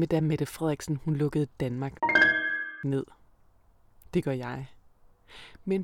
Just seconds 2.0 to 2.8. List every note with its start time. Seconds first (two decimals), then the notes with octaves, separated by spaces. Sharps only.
2.03 A#5
2.09 C7
2.15 G6
2.22 G#6